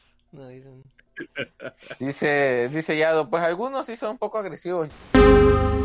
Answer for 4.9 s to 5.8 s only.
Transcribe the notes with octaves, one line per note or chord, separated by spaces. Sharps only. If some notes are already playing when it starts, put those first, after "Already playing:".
G1 D2 C4 G#4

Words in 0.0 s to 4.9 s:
No, dicen, Dice, dice Yado, pues algunos sí son un poco agresivos.